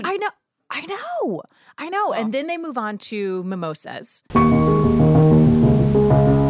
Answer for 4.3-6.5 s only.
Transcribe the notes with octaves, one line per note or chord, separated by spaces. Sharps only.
D#2 C#6
D#3
G#3
D#2
D#3
D#3
D#2
D#2
C#2
C#2
G#3
C#2
C#3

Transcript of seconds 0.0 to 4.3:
I know. I know. I know. And then they move on to mimosas.